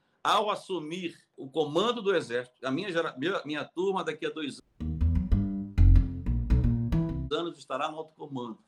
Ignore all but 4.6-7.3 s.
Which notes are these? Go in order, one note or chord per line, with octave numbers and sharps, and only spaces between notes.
D#2
E2
F#3
G2
F1
F2
A#1
B1
A#2
E3
C2